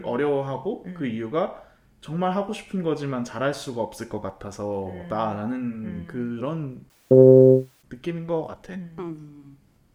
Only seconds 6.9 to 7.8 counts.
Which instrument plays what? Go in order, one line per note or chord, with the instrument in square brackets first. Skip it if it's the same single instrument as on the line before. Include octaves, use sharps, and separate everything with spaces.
[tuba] C3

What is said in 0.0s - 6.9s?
어려워하고 그 이유가 정말 하고 싶은 거지만 잘할 수가 없을 것 같아서 나라는 그런